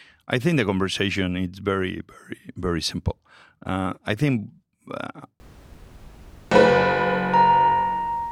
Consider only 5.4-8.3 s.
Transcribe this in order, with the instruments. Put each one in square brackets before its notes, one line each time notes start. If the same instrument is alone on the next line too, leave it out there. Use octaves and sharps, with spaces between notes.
[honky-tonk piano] F#1 B4
[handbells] A#5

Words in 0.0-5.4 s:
I think the conversation is very, very, very simple. Uh, I think uh,